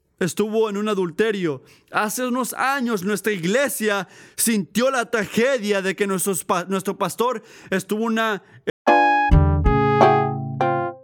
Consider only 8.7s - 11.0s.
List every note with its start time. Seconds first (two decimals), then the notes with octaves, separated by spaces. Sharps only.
8.87 D4 F4 B4 G#5
9.31 E2 D3 G3
9.66 A2 C#3 G#4
10.01 E4 F#4 G4
10.61 C4 F4